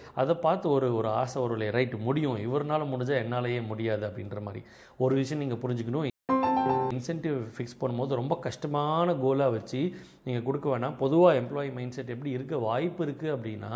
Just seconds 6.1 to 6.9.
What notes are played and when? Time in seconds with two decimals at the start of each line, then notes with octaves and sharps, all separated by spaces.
6.29 C4 C6
6.43 C4 A5
6.56 G5
6.66 C3 A5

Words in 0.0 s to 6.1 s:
அதை பார்த்து ஒரு ஒரு ஆசை ஒரு ரைட் முடியும். இவரால் முடிஞ்சால் என்னாலேயே முடியாது அப்படின்ற மாதிரி. ஒரு விஷயம் நீங்கள் புரிஞ்சுக்கணும்.